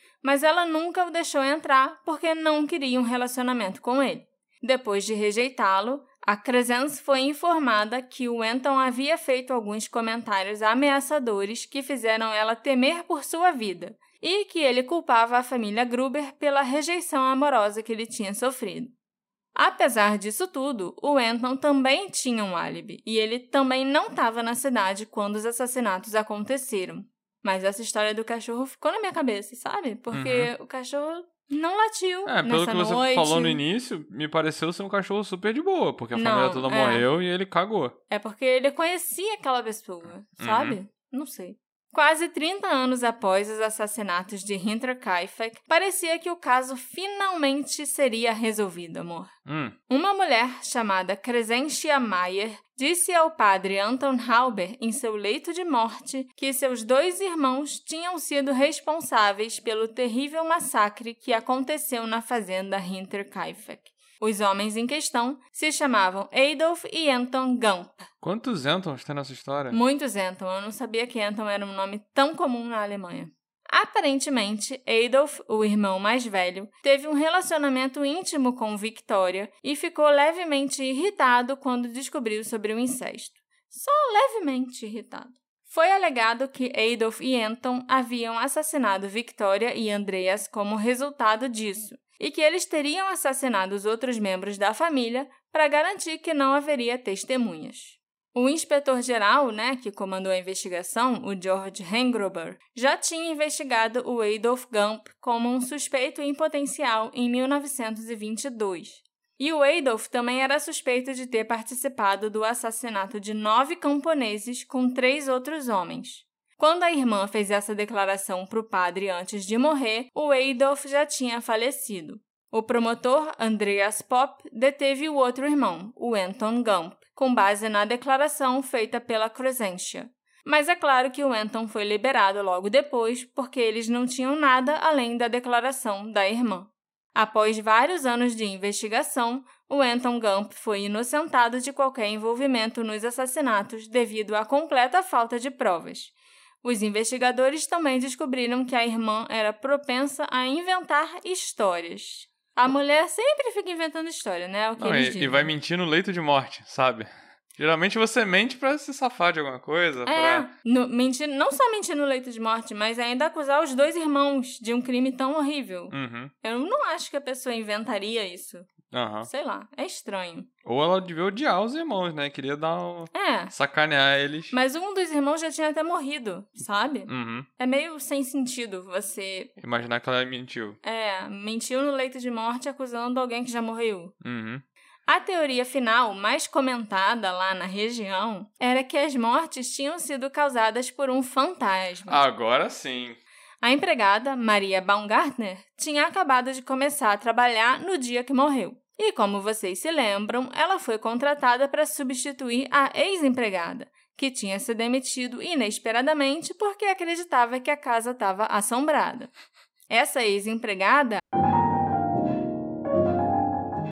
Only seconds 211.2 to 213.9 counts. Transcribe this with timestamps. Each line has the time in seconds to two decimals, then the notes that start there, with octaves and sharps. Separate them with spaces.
211.33 G1 F2 D#3 A#3 G5
211.43 G#5
211.53 A#5
211.64 G#5
211.73 G5
211.87 G5
211.92 F5
212.13 C#2 C3 F3 A#3 D#4
212.85 C#5
212.93 G1 F2 C3 F3 C4 D#5
213.06 F5
213.19 G#5
213.29 G5
213.33 G#5
213.53 G#5
213.72 D#3 G#3 G#5